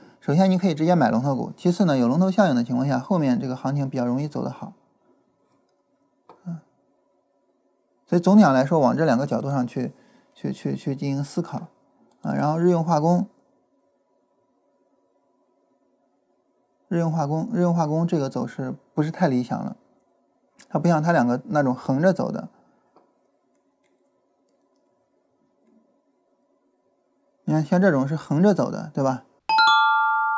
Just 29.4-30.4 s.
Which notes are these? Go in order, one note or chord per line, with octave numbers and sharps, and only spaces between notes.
A5
F6
D6